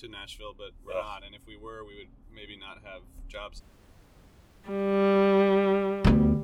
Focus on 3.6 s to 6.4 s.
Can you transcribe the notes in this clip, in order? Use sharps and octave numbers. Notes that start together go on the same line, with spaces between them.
G3
D2 B3